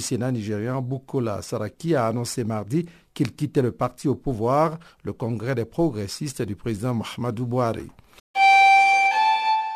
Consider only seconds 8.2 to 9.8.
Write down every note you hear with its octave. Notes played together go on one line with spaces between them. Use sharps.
G5
A5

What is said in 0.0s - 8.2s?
Sénat nigérian, Bukola Saraki, a annoncé mardi qu'il quittait le parti au pouvoir, le Congrès des progressistes du président Mohamedou Bouhari.